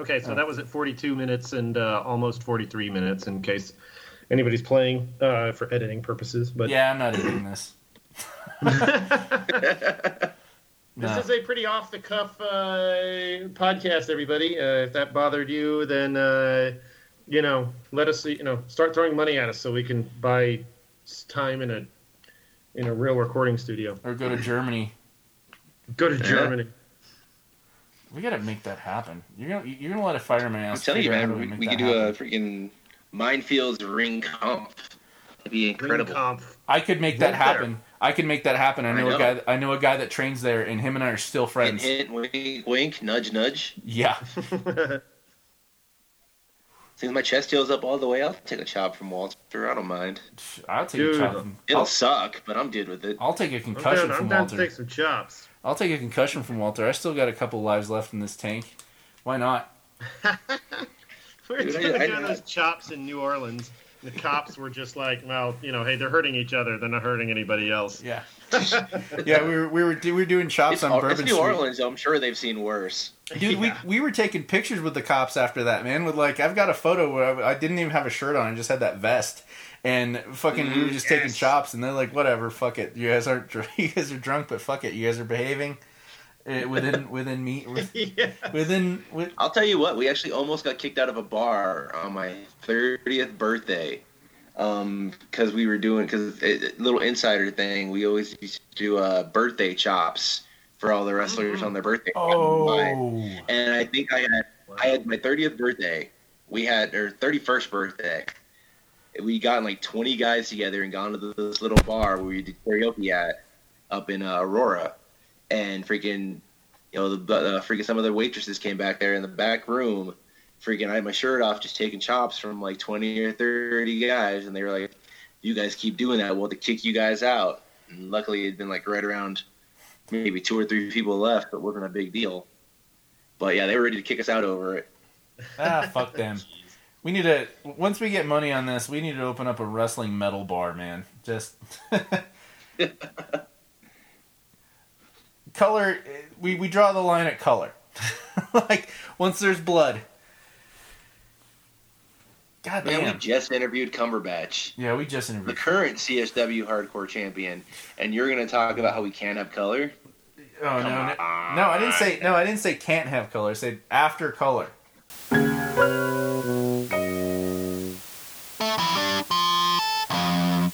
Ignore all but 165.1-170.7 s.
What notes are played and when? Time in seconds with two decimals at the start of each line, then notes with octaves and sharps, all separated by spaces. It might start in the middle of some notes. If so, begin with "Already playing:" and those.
165.31 D#2 C#3 G#6
165.77 C3 B4 C#5 F6
166.44 B2
166.91 F#2 D#5 C#7
168.61 A4 E5
168.78 F2 E3
168.95 G3 D4
169.31 F3
169.79 A4 A5
170.10 C2 F2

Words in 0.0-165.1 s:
Okay, so that was at 42 minutes and uh, almost 43 minutes in case anybody's playing uh, for editing purposes. But yeah, I'm not editing this. This No. is a pretty off the cuff uh, podcast, everybody. Uh, if that bothered you, then uh, you know, let us you know start throwing money at us so we can buy time in a in a real recording studio. Or go to Germany. Go to Yeah. Germany. We gotta make that happen. You're gonna you're gonna let a fireman I'm telling you, figure out how man, we, make we could do a happen. freaking minefields Ringkampf. It'd be incredible. Ringkampf. I could make that Right there. Happen. I can make that happen. I I know, a guy. I know a guy that trains there, and him and I are still friends. hint, wink, wink, nudge, nudge. Yeah, Since my chest heals up all the way, I'll take a chop from Walter. I don't mind. I'll take Dude. a chop. From, It'll I'll, suck, but I'm good with it. I'll take a I'm concussion down, I'm from down to Walter. take some chops. I'll take a concussion from Walter. I still got a couple lives left in this tank. Why not? We're Dude, doing I- doing those chops in New Orleans. The cops were just like, well, you know, hey, they're hurting each other. They're not hurting anybody else. Yeah, yeah. We were we were, we were doing chops It's, on Bourbon it's New Street. Orleans, so I'm sure they've seen worse. Dude, Yeah. we we were taking pictures with the cops after that, man. With like, I've got a photo where I, I didn't even have a shirt on; I just had that vest, and fucking, we were mm-hmm. just taking Yes. chops, and they're like, "Whatever, fuck it. You guys aren't, you guys are drunk, but fuck it. You guys are behaving eh, within within me with, yeah. within with." I'll tell you what, we actually almost got kicked out of a bar on my 30th birthday. Um, because we were doing, because little insider thing, we always used to do uh, birthday chops for all the wrestlers on their birthday. Oh, And I think I had, I had my 30th birthday. We had, or 31st birthday. We got like 20 guys together and gone to this little bar where we did karaoke at up in uh, Aurora. And freaking, you know, the, uh, freaking some of the waitresses came back there in the back room. Freaking, I had my shirt off, just taking chops from like 20 or 30 guys. And they were like, you guys keep doing that, we'll have to kick you guys out. And luckily, it'd been like right around maybe two or three people left, but wasn't a big deal. But yeah, they were ready to kick us out over it. ah, fuck them. We need to once we get money on this, we need to open up a wrestling metal bar, man. Just color. We we draw the line at color. like once there's blood. God Man, we just interviewed Cumberbatch, Yeah, we just interviewed the current CSW hardcore champion, and you're going to talk about how we can't have color? Oh no, Come no, no! I didn't say no. I didn't say can't have color. I said after color.